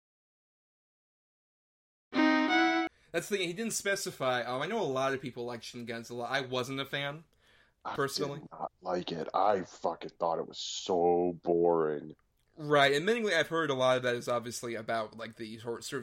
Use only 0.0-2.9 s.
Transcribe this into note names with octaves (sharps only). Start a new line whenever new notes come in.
C4 D#4
E4 F#5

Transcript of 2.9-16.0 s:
That's the thing. He didn't specify. Um, I know a lot of people like Shin Godzilla. I wasn't a fan. I Personally? did not like it. I fucking thought it was so boring. Right, admittingly, I've heard a lot of that is obviously about like the sort sort